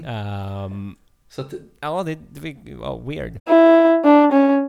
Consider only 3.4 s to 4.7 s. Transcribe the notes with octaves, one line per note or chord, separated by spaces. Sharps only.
E4
D4
C#4